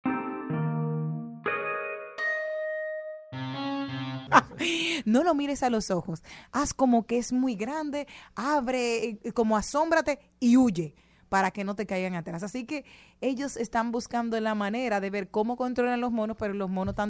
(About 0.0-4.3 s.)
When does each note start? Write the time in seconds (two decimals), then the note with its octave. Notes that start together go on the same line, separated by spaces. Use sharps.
0.06 C4 D#4 G4 A4
0.50 D#3 A#3
1.46 G#4 A#4 B4 C#5 D#5
2.18 D#5
3.33 C3
3.54 C#4
3.89 C3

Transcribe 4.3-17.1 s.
No lo mires a los ojos. Haz como que es muy grande, abre, eh, como asómbrate y huye para que no te caigan atrás. Así que ellos están buscando la manera de ver cómo controlan los monos, pero los monos están